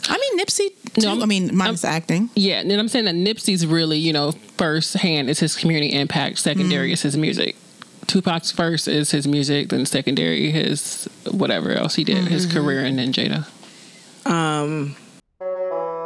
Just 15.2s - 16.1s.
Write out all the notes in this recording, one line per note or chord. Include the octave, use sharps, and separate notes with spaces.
F#3
F#3
E3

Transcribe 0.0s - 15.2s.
I mean Nipsey. Too. No, I'm- I mean minus the acting. Yeah, and I'm saying that Nipsey's really, you know, first hand is his community impact, secondary Mm. is his music. Tupac's first is his music, then secondary his whatever else he did, his Mm-hmm. career, and then Jada. Um,